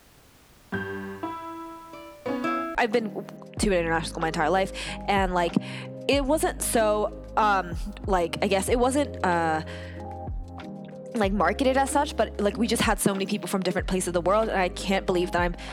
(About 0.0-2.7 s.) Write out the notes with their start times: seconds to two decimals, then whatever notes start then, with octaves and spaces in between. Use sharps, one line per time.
0.72 G2 G6
1.23 E4
1.93 D5
2.26 B3 C#4
2.44 E4 F5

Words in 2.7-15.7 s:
I've been to an international school my entire life and like it wasn't so um, like i guess it wasn't uh, like marketed as such but like we just had so many people from different places of the world and i can't believe that i'm